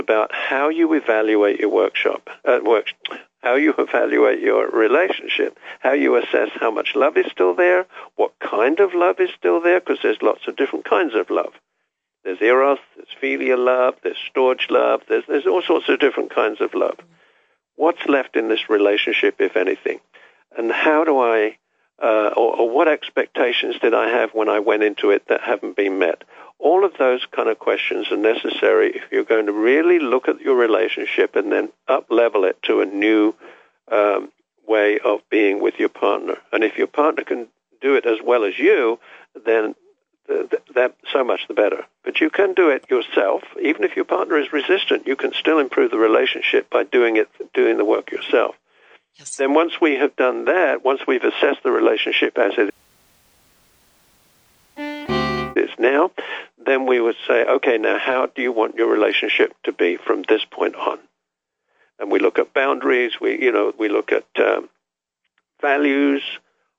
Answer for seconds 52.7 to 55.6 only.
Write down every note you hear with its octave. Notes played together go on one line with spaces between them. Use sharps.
D4
D2 C4 F#4 G4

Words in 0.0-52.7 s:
about how you evaluate your workshop, uh, work, how you evaluate your relationship, how you assess how much love is still there, what kind of love is still there, because there's lots of different kinds of love. There's eros, there's filial love, there's storge love, there's, there's all sorts of different kinds of love. What's left in this relationship, if anything? And how do I, uh, or, or what expectations did I have when I went into it that haven't been met? All of those kind of questions are necessary if you're going to really look at your relationship and then up level it to a new um, way of being with your partner. And if your partner can do it as well as you, then that so much the better. But you can do it yourself. Even if your partner is resistant, you can still improve the relationship by doing it, doing the work yourself. Yes. Then once we have done that, once we've assessed the relationship as it